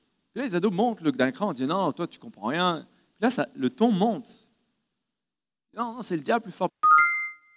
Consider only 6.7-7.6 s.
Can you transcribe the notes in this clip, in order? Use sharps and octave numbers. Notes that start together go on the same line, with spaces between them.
D#6
F6
C7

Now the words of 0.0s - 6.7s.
Puis là, les ados montent d'un cran en disant Non, toi, tu comprends rien. Là, le ton monte. Non, c'est le diable plus fort.